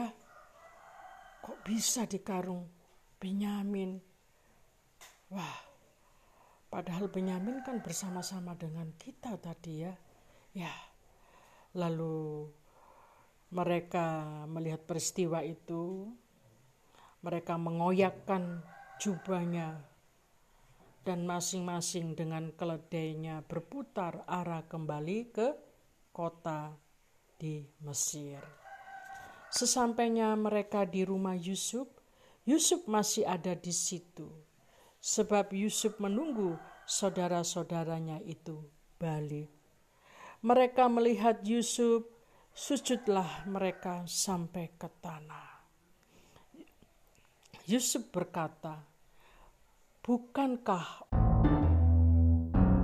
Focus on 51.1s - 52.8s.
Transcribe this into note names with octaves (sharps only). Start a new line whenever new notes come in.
D#1 A1
E1 D#2 D4
E2
E1 A#1 F#2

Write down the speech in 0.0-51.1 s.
ya. Kok bisa di karung Benyamin? Wah, padahal Benyamin kan bersama-sama dengan kita tadi ya. Ya, lalu mereka melihat peristiwa itu, mereka mengoyakkan jubahnya dan masing-masing dengan keledainya berputar arah kembali ke kota di Mesir. Sesampainya mereka di rumah Yusuf, Yusuf masih ada di situ, sebab Yusuf menunggu saudara-saudaranya itu balik. Mereka melihat Yusuf, sujudlah mereka sampai ke tanah. Yusuf berkata, "Bukankah